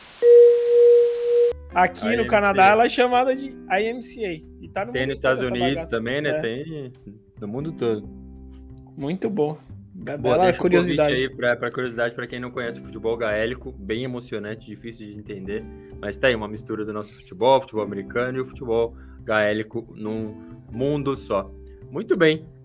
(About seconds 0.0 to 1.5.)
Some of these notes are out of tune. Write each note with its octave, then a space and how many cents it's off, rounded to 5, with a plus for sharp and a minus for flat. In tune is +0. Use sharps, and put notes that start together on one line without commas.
A#4 +40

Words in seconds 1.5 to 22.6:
Aqui IMCA. no Canadá ela é chamada de IMCA. E tá no Tem nos Estados Unidos também, né? É. Tem no mundo todo. Muito bom. Boa, deixa curiosidade. Um aí para curiosidade para quem não conhece o futebol gaélico, bem emocionante, difícil de entender, mas tá aí uma mistura do nosso futebol, futebol americano e o futebol gaélico num mundo só. Muito bem.